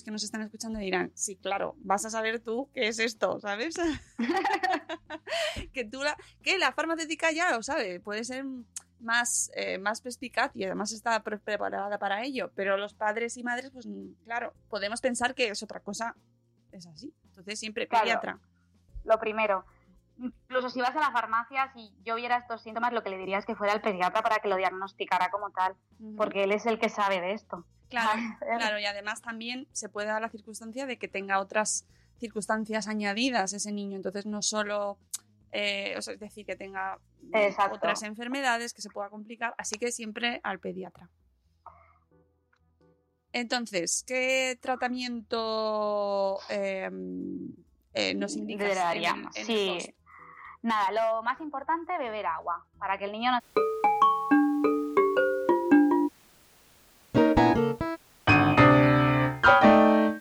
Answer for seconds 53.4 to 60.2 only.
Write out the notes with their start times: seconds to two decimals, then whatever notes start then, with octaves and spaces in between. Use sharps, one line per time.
53.57 A4
53.84 G#5
54.02 C#6
54.31 D4
54.64 A4
54.97 G4
55.17 C5
55.49 F4
55.71 D4
55.91 F4
57.15 A#3 C#4 D#4 A4 A#4
57.37 A#2 B3 D4 E4 G#5 A#5
57.53 C#3 A#3 A4
57.81 E4
58.27 G#1 D3 D#7
58.57 D2 C3 D4 D#6 C7
59.43 C#5 G5 B5 D#6 F6 G6
59.61 A3 D#4 D5 D#5 G5